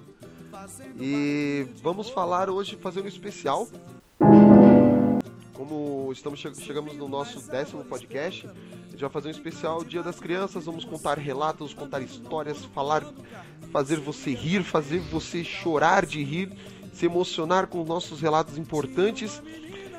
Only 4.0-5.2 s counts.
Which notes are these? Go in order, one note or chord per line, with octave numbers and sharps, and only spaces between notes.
C3 E3 G#3 D4 F4
G#1 G#2 F3 B3 D4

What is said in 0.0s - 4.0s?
E vamos falar hoje, fazer um especial.